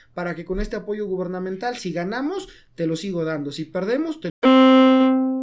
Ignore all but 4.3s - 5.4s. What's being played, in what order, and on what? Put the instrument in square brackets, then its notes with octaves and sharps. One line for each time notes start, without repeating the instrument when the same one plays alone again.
[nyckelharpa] C4